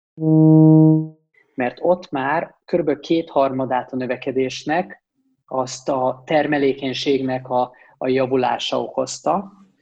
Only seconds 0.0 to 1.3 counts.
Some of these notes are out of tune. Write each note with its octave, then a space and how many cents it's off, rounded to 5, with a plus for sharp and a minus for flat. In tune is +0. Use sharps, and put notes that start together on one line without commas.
D#3 +15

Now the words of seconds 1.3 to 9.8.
mert ott már kb. kétharmadát a növekedésnek azt a termelékenységnek a, a javulása okozta.